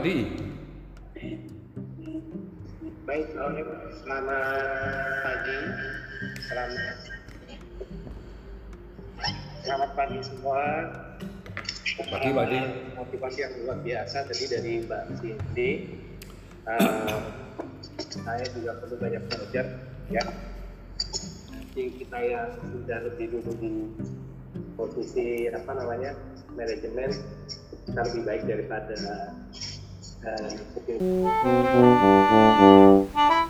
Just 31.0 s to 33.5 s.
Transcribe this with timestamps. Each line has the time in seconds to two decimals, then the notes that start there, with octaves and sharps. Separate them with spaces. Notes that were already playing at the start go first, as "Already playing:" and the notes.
Already playing: F#3
31.24 A4
31.43 B2 C4
31.62 C4
31.73 B2
31.81 D4
32.01 G2
32.30 A2
32.58 G2
33.15 D4
33.29 E4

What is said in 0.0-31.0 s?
Adi. Baik, selamat pagi. Selamat Selamat pagi semua. Pagi, Pak Adi. Motivasi yang luar biasa tadi dari Mbak Cindy. Eh, saya juga perlu banyak belajar ya. Nanti kita yang sudah lebih dulu di posisi apa namanya manajemen kita lebih baik daripada tim